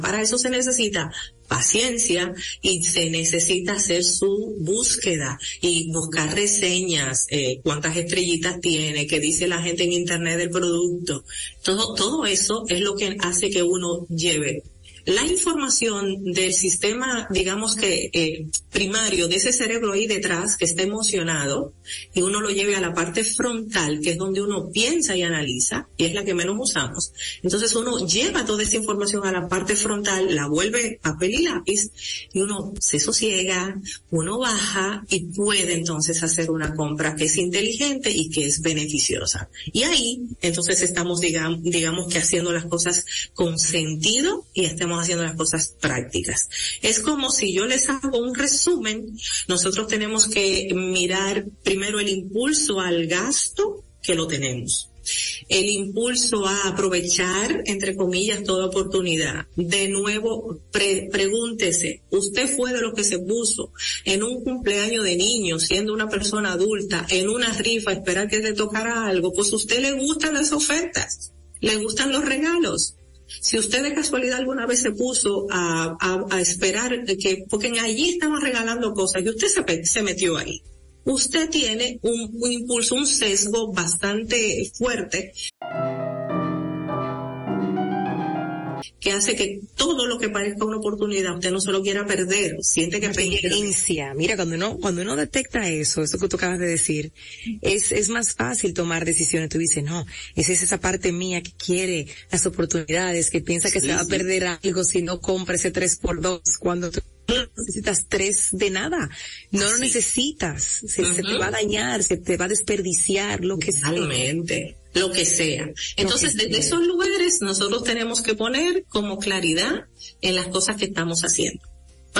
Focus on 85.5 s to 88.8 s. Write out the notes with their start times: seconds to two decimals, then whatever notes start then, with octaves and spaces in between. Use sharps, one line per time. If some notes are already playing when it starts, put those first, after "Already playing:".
85.62 F5
85.71 E2 C3 E3 E5
86.00 D#5
86.29 F2 C3 D#3 D5
86.88 C#2 C3 E3 D5
87.47 G2 D#3 F#3 F5
87.76 F#5
87.91 G5
88.06 D#2 C#3 F3 G#5
88.20 G5
88.35 F5
88.65 C#3 E3